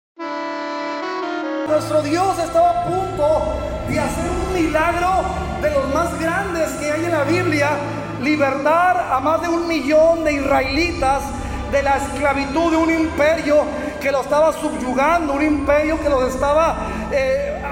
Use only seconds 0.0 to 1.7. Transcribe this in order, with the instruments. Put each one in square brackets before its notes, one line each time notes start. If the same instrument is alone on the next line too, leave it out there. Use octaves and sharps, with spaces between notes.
[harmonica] D4 E4
E4 F#4
D#4 F4
C#4 D#4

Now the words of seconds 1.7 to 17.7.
nuestro Dios, estaba a punto de hacer un milagro de los más grandes que hay en la Biblia, libertar a más de un millón de israelitas de la esclavitud de un imperio que lo estaba subyugando, un imperio que los estaba eh,